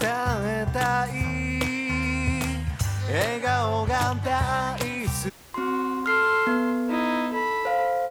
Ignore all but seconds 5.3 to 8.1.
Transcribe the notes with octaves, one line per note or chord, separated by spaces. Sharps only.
C4 F#4 C6
A4 C6 F6 C7
B3
D#4 E4
A4 B5
C5 F5